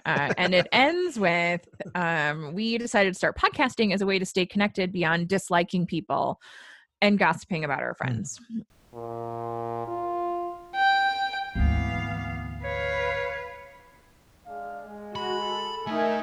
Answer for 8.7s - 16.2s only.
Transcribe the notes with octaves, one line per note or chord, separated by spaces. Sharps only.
A#2
F4
G5
G#1 D2 E3 B3 F5
B4 C#5 F5
G#3 D4 F5
G#3
F#4 B5
A4
A3 D#4 A#4 E5 G#5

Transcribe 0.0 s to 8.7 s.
Uh, and it ends with um, we decided to start podcasting as a way to stay connected beyond disliking people and gossiping about our friends.